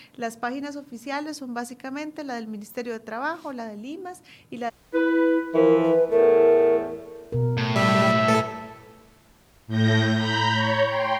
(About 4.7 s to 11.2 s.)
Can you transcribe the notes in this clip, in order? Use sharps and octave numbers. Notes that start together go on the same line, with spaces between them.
E4 B4
E3 F3 A#4
B4
E2 A2 A3 A#4
B2 A#4
A2
G3 E5
A3 A4 B4
A2 G6 A#6
A#5 B5 G6
C#5
G5 C6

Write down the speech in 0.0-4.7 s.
las páginas oficiales son básicamente la del Ministerio de Trabajo, la de Limas y la